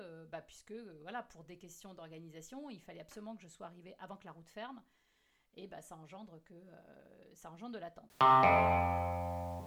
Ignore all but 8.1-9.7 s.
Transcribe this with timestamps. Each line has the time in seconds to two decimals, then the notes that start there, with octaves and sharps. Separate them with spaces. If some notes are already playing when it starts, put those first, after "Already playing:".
8.21 C3
8.43 F2